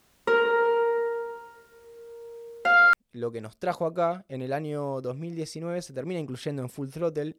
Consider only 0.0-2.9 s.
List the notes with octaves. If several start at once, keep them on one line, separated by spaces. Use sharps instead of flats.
A#4
F5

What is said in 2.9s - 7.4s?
lo que nos trajo acá en el año 2019 se termina incluyendo en Full Throttle